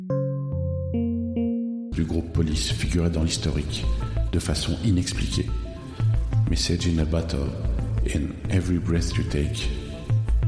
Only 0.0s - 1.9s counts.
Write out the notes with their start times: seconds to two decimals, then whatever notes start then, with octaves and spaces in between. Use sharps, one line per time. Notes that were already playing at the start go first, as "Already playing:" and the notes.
Already playing: F#3
0.10 C#3 C5
0.52 F2
0.94 A#3
1.36 A#3